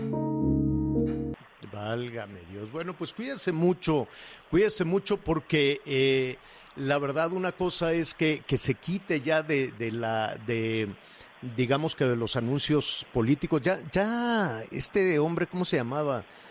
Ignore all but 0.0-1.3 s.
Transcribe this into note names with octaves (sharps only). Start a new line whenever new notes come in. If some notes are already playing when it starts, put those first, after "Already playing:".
Already playing: C#3 A3
D#4
C#2
C#3
A#3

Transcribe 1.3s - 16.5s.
Válgame Dios. Bueno, pues cuídese mucho, cuídese mucho porque eh, la verdad una cosa es que, que se quite ya de, de la de digamos que de los anuncios políticos. Ya, ya este hombre, ¿cómo se llamaba?